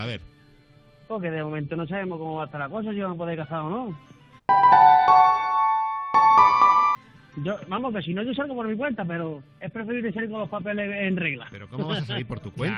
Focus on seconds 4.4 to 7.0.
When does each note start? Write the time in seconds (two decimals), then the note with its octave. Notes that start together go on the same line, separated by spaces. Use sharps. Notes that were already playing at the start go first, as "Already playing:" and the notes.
4.49 G5 B5
4.63 B5
4.72 F#5 A5
5.08 A5 C#6
6.14 A5 C#6
6.38 B5 D6
6.62 B5 D6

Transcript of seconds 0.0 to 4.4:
A ver. Porque de momento no sabemos cómo va a estar la cosa, si vamos a poder casar o no.